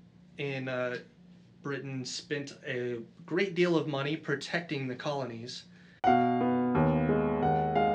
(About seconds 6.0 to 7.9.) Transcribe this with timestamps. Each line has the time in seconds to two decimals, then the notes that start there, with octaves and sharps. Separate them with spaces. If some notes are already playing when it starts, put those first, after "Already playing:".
6.04 F#5
6.07 B2 F5
6.41 B3
6.75 D#2
7.09 G#3
7.42 D#2 F#5
7.75 G#3 F5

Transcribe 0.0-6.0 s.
in uh, Britain spent a great deal of money protecting the colonies